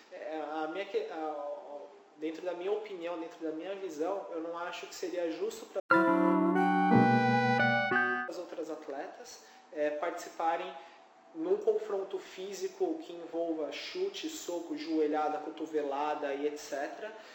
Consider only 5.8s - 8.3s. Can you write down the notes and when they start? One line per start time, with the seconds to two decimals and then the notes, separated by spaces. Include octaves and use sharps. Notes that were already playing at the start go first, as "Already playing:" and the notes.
5.91 F#3 E4 C5 B5 F6 A6
6.07 F#3 D4
6.55 F#4 F#5 G5
6.91 B2 G#3 A#3 B4
7.60 D5 F#5
7.91 B3 F#4 G6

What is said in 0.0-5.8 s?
É, a minha, a, dentro da minha opinião, dentro da minha visão, eu não acho que seria justo para